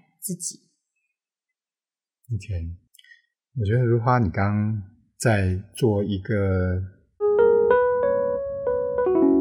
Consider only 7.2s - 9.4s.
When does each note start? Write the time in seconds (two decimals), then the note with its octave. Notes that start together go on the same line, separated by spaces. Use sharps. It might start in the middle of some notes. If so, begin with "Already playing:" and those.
Already playing: G#4
7.39 A#4
7.71 B4
8.03 C#5
8.67 B4
8.98 B4
9.06 F#4
9.15 E4
9.22 C#4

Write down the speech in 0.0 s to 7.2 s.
自己？OK，我觉得如花，你刚在做一个